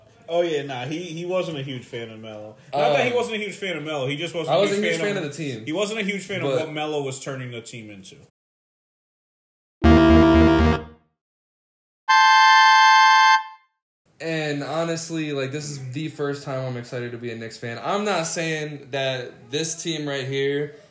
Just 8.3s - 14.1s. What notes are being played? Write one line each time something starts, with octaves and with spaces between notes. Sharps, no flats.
D#2 A#3 E4
A5 C6 G6